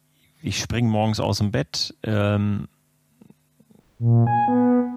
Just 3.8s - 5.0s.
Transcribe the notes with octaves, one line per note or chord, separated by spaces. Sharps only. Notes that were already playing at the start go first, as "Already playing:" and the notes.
A#2
G#5
B3